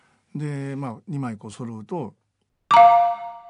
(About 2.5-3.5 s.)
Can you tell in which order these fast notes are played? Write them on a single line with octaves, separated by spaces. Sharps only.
D6 A#5 F5